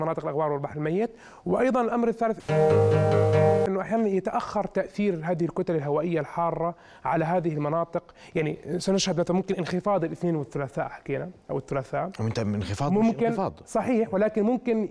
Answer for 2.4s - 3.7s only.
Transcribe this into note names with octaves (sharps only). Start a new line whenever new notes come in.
D#3 G3
G#2
D#3 G3
G#2
D#3 G3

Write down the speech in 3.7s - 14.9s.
أنه أحيانا يتأخر تأثير هذه الكتل الهوائية الحارة على هذه المناطق. يعني سنشهد مثلا ممكن انخفاض الاثنين والثلاثاء حكينا أو الثلاثاء. وانت انخفاض مش ممكن انخفاض. صحيح ولكن ممكن